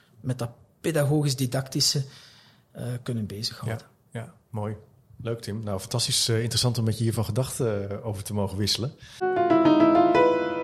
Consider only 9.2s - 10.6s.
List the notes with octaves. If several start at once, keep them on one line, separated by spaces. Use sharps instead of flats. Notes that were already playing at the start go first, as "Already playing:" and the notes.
Already playing: F#4
F4
E4
D#4
E4
F4
B4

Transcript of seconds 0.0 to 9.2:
met dat pedagogisch-didactische kunnen bezighouden. Ja, ja, mooi. Leuk, Tim. Nou, fantastisch uh, interessant om met je hiervan gedachten uh, over te mogen wisselen.